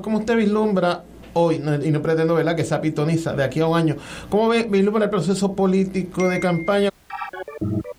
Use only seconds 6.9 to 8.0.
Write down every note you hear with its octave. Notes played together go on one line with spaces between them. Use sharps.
G5 G#5 A#5 D6 E6
F#4 C#5 F#5 G#5
A4 D5
G2 A#2 F#3 G#3 D#4 E4
B4 D5